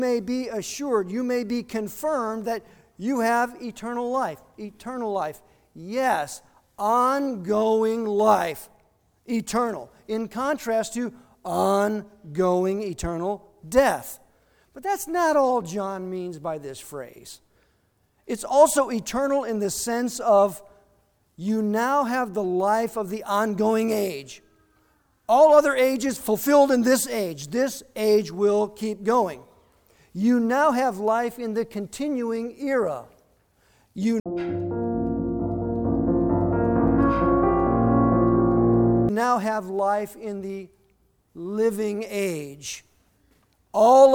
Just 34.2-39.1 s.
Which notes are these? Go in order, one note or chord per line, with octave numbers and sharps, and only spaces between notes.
F3
G2
A#3
A1
F3
G2
A#3
A1
F3
G2
A#3
A1
C#4
F3
G4
A#2
C#4
F3
G4
A#2
C#4